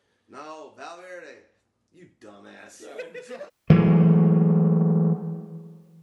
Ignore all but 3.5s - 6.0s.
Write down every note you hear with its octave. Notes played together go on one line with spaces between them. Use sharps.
E3 F#3 G#3 A3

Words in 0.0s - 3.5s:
No, Valverde. You dumbass.